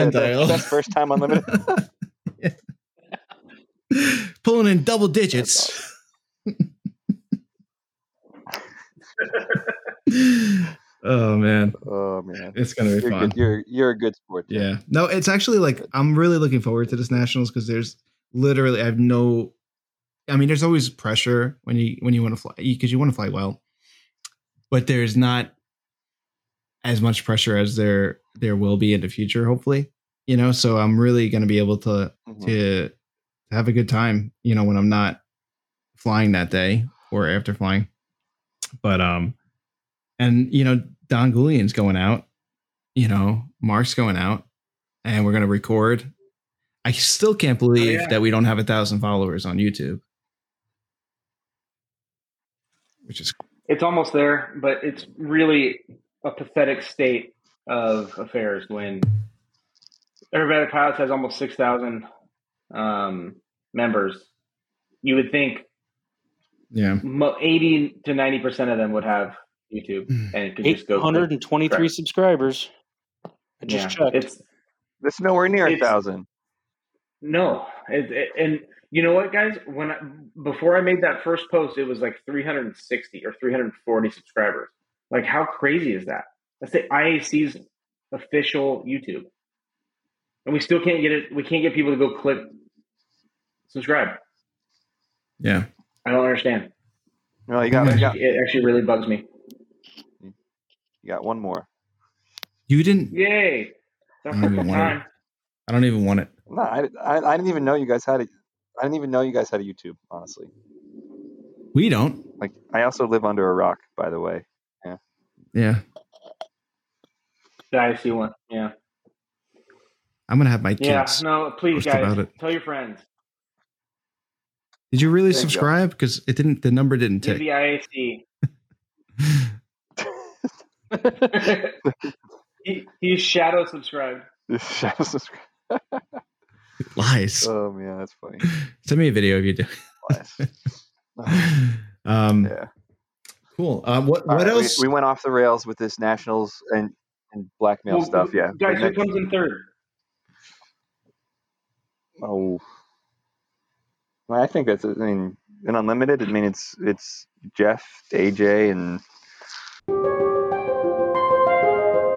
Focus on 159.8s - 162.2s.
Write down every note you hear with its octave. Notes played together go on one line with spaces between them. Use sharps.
G4
C#5
G4
C#5
G5
C5
F4
C5
C6
C5
F5
G#4
D#5
C5